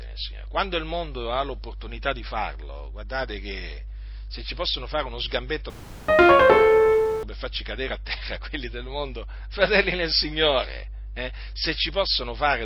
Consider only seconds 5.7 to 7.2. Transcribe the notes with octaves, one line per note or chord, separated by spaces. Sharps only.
D#5
F4
C#5
C5
A4